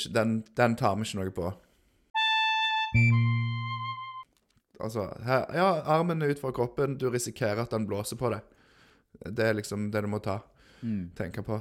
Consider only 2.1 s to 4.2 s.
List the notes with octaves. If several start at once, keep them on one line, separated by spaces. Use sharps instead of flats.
A5
A#2 D7
C6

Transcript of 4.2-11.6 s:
Altså her, Ja, armen er ut fra kroppen, du risikerer at den blåser på deg. Det er liksom det du må ta. tenke på.